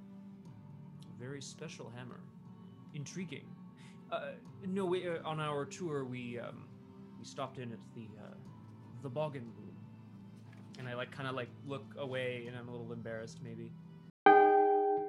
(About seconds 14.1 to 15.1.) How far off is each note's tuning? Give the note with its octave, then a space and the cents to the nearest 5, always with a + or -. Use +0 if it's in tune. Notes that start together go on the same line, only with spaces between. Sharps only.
D#4 +0 G#4 -30 G5 -15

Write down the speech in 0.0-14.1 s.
a very special hammer? Intriguing. Uh, no, we, uh, on our tour we um, we stopped in at the uh, the Boggan and I like kind of like look away, and I'm a little embarrassed maybe.